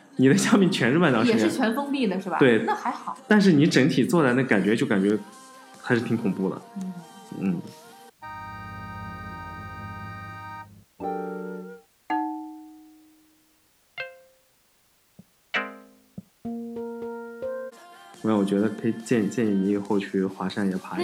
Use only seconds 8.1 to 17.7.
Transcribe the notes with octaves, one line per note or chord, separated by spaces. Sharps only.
G#1 F2 D#4 G5 A#5
F#3 D4 G4 A4 A#4 G5 A5
D#4 F#5
C5 F5
G#3 C4 A#4 D5 E5 F#5
A#3
A#4
A#4
C5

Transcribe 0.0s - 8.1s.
你的下面全是万丈深渊，也是全封闭的是吧？对那还好。但是你整体坐在那感觉就感觉还是挺恐怖的。嗯，嗯，